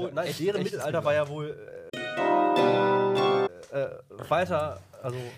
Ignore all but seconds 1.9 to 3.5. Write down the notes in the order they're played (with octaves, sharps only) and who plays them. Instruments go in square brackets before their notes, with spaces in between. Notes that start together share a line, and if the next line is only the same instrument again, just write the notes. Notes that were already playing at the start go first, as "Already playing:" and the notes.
[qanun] D#5 F#5
[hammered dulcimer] F3 G3 D#4 [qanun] E5
[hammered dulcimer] B2 [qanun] G3 B4 A5
[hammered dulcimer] C4 F#4 G4 [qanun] F5 A5 C#6